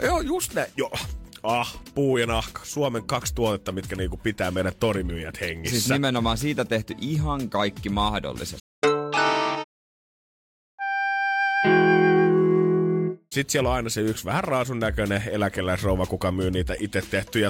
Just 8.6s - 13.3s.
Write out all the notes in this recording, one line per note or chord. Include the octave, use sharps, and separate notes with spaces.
D3 A4 C5 F#5 E6
D#4 E4 G4 A4 G#5 F#6
G5
E3 G#3 F#4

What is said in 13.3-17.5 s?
Sitten siellä on aina se yksi vähän raasun näköinen eläkeläisrouva, kuka myy niitä itse tehtyjä